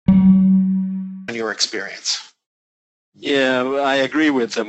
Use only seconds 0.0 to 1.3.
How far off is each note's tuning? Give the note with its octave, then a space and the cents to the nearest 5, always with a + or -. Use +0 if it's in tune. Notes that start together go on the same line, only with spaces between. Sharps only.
F#3 +45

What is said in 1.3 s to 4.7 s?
on your experience? Yeah, I agree with them.